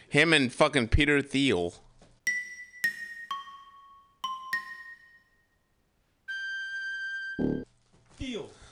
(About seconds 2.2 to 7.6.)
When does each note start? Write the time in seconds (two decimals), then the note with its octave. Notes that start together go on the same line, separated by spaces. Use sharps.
2.27 B6
2.84 A#6
3.31 C#6
4.24 C6
4.53 A#6
6.28 G6
7.38 D1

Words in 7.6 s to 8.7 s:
Thiel.